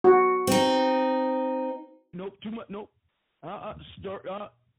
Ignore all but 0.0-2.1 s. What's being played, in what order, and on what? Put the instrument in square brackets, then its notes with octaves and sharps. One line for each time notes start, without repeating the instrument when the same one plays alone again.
[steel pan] F#4
[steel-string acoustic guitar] C4 D#4